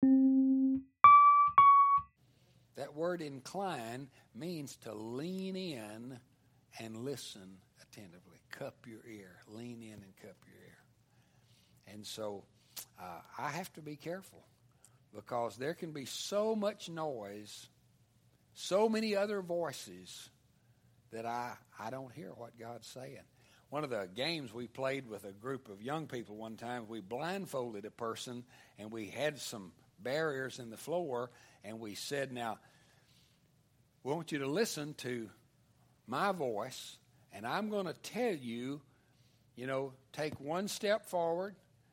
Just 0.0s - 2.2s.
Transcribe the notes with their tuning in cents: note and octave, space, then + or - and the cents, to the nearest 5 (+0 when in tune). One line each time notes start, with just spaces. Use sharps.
C4 +25
D6 -25
C#6 +20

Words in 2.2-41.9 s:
That word incline means to lean in and listen attentively. Cup your ear. Lean in and cup your ear. And so uh, I have to be careful because there can be so much noise, so many other voices that I, I don't hear what God's saying. One of the games we played with a group of young people one time, we blindfolded a person and we had some barriers in the floor, and we said, Now, we want you to listen to my voice, and I'm going to tell you, you know, take one step forward,